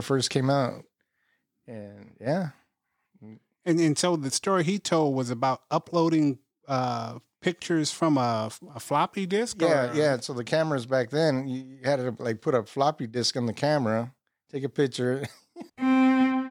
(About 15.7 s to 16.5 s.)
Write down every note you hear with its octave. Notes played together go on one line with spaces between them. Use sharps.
C4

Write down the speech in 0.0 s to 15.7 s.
first came out. And yeah. And and so the story he told was about uploading uh, pictures from a, a floppy disk. Yeah, or- yeah. So the cameras back then, you you had to like put a floppy disk on the camera, take a picture,